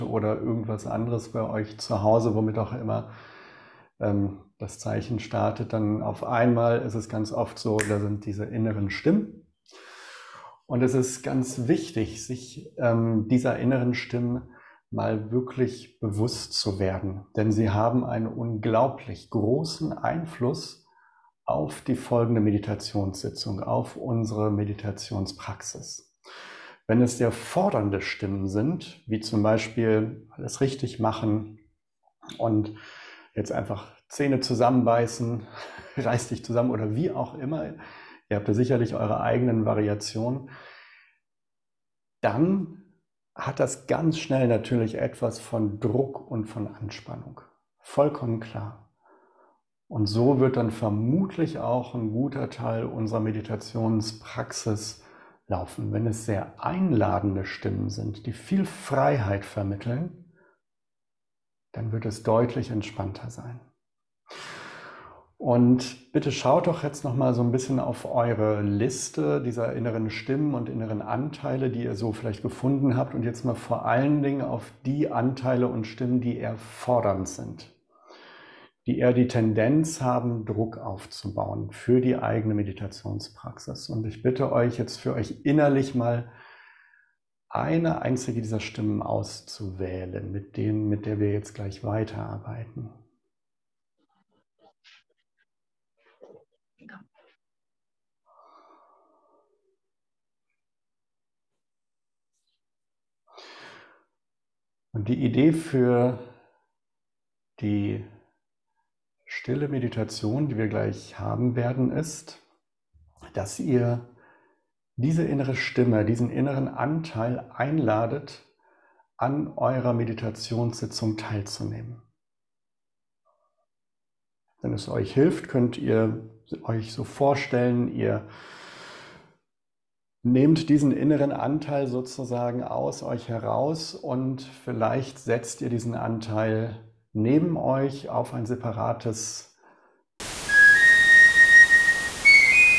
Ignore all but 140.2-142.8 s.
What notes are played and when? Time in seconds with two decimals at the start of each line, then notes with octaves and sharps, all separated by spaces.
140.49 G#6
140.75 A#6
142.25 C#7
142.34 C7
142.52 D#7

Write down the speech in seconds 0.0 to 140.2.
oder irgendwas anderes bei euch zu Hause, womit auch immer ähm, das Zeichen startet, dann auf einmal ist es ganz oft so, da sind diese inneren Stimmen, und es ist ganz wichtig, sich ähm, dieser inneren Stimmen mal wirklich bewusst zu werden, denn sie haben einen unglaublich großen Einfluss auf die folgende Meditationssitzung, auf unsere Meditationspraxis. Wenn es sehr fordernde Stimmen sind, wie zum Beispiel alles richtig machen und jetzt einfach Zähne zusammenbeißen, reiß dich zusammen oder wie auch immer, Ihr habt da sicherlich eure eigenen Variationen. Dann hat das ganz schnell natürlich etwas von Druck und von Anspannung. Vollkommen klar. Und so wird dann vermutlich auch ein guter Teil unserer Meditationspraxis laufen. Wenn es sehr einladende Stimmen sind, die viel Freiheit vermitteln, dann wird es deutlich entspannter sein. Und bitte schaut doch jetzt noch mal so ein bisschen auf eure Liste dieser inneren Stimmen und inneren Anteile, die ihr so vielleicht gefunden habt und jetzt mal vor allen Dingen auf die Anteile und Stimmen, die eher fordernd sind, die eher die Tendenz haben, Druck aufzubauen für die eigene Meditationspraxis. Und ich bitte euch jetzt für euch innerlich mal eine einzige dieser Stimmen auszuwählen, mit denen, mit der wir jetzt gleich weiterarbeiten. Und die Idee für die stille Meditation, die wir gleich haben werden, ist, dass ihr diese innere Stimme, diesen inneren Anteil einladet, an eurer Meditationssitzung teilzunehmen. Wenn es euch hilft, könnt ihr euch so vorstellen, ihr Nehmt diesen inneren Anteil sozusagen aus euch heraus und vielleicht setzt ihr diesen Anteil neben euch auf ein separates